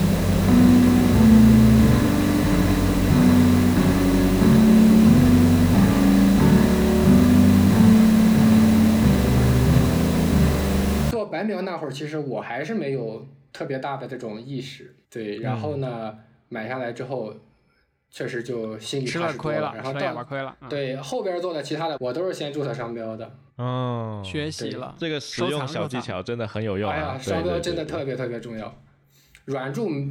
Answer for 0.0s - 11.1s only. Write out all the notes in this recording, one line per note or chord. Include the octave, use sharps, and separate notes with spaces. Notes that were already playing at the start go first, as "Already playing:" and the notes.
Already playing: G1 F#2 E3 G3
A1 G2 F#3 B3
C#2 B2 A3
A1 G2 D3
G1 F#2 D3
F#2 D3 F#3 B3
G1 G2 F#3 C#4
D2 C#3 F#3 A3
F#1 F#2 E3 B3
A1 A2 G3 C#4
D2 D3 F#3
F#2 E3 G3 B3
A1 A2 F#3 A3
F#2 D3 A3
C#2 B2 G3
E2 C#3 E3 G3
D2 D3 G3